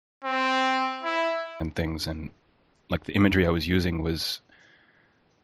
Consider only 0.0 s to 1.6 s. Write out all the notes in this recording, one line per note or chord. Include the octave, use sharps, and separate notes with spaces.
C4
E4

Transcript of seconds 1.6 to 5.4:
and things, and like the imagery I was using was